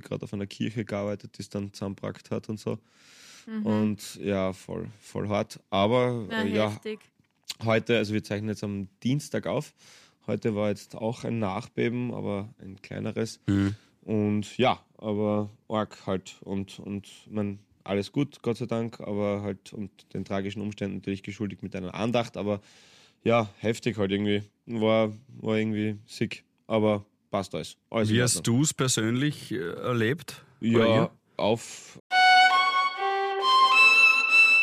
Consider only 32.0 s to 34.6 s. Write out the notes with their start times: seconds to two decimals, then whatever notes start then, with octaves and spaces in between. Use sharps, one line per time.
32.12 F#5
32.53 C#6
32.97 G4
33.42 C6
33.74 E6
34.31 E6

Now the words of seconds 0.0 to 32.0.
gerade auf einer Kirche gearbeitet, die es dann zusammengebracht hat und so. Mhm. Und ja, voll, voll hart. Aber ja, äh, ja heute, also wir zeichnen jetzt am Dienstag auf. Heute war jetzt auch ein Nachbeben, aber ein kleineres. Mhm. Und ja, aber arg halt. Und, und man, alles gut, Gott sei Dank, aber halt und den tragischen Umständen natürlich geschuldigt mit einer Andacht. Aber ja, heftig halt irgendwie. War, war irgendwie sick. Aber passt alles. alles Wie hast du es persönlich äh, erlebt? Ja, auf,